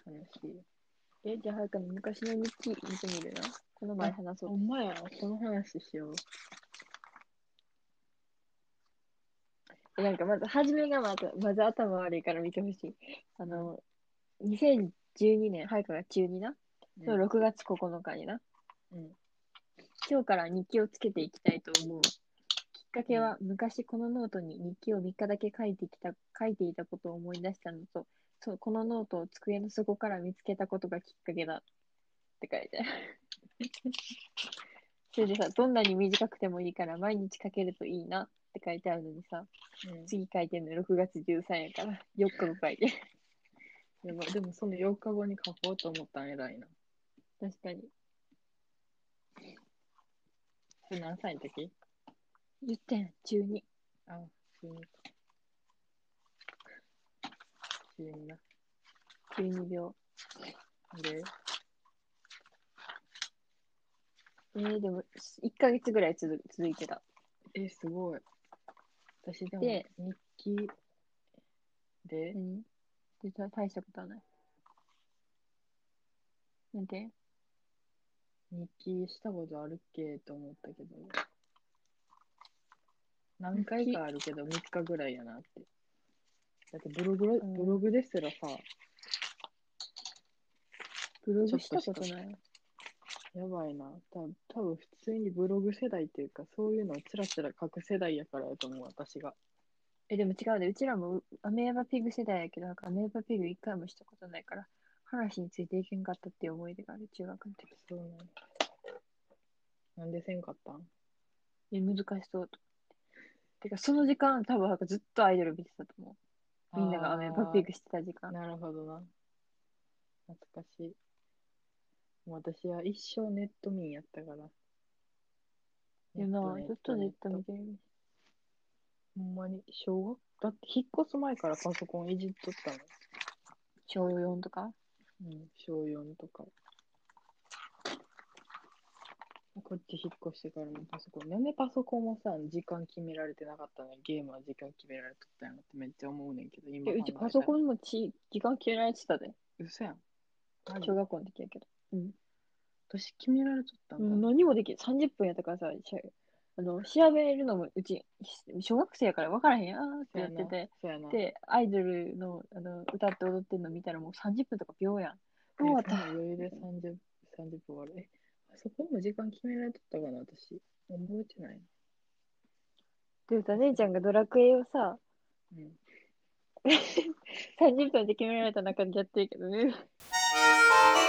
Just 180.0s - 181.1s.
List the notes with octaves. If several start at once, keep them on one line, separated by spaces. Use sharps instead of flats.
F#5 A#5
D#4 A#4 D#5
A#4
D#4 A4 C5
E4 F#4 D5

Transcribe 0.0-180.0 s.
話。え、じゃあ、はるかの昔の日記見てみるな。この前話そうほんまや、この話しよう。えなんかまず、初めがまず、まず頭悪いから見てほしい。あの、2012年、はるかが中2な？の6月9日にな。うん。今日から日記をつけていきたいと思う。かけは、昔このノートに日記を3日だけ書いてきた、書いていたことを思い出したのと、そう、このノートを机の底から見つけたことがきっかけだって書いてある。それでさ、どんなに短くてもいいから毎日書けるといいなって書いてあるのにさ、うん次書いてんの6月13やから、4日後書いてる。やばでもその4日後に書こうと思ったん偉いな。確かに。それ何歳の時？言ってん、12。あ、中二か。中二な。12秒。で、えー、でも、1ヶ月ぐらい続続いてた。え、すごい。私でもで日記で、何でた大したことはない。なんて？日記したことあるっけと思ったけど、何回かあるけど3日ぐらいやなって。だってブログブログですらさ、ブログしたことない。やばいな。た多分普通にブログ世代っていうか、そういうのをつらつら書く世代やからやと思う、私が。え、でも違うで、うちらもうアメーバピグ世代やけど、なんかアメーバピグ一回もしたことないから、話についていけんかったっていう思い出がある、中学の時。そうなんだなんでせんかったん？え、難しそうと。てか、その時間、多分なんかずっとアイドル見てたと思う。みんながアメーバピグしてた時間。なるほどな。懐かしい。もう私は一生ネット民やったから。いやな、ずっとネット見てる。ほんまに、小学、だって引っ越す前からパソコンいじっとったの。小4とか？うん、小4とか。こっち引っ越してからもパソコン。なんでパソコンもさ、時間決められてなかったの？にゲームは時間決められとったんやなってめっちゃ思うねんけど、今え、うちパソコンもち時間決められてたで。ン。嘘やん。小学校の時やけど。うん。私決められとったんだ。うん何もできる。30分やったからさ、しゃ あの調べるのもうち、小学生やから分からへんやーってやってて。で、アイドルのあの歌って踊ってんの見たらもう30分とか秒やん。えうわそんな余裕で30、30分終わる。え、あそこも時間決められとったかな、私。覚えてないな。で、歌姉ちゃんがドラクエをさ、うん。30分で決められた中でやってるけどね、